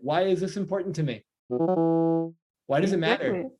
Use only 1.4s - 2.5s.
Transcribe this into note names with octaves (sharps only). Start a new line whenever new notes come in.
B2
E3
F#3
E3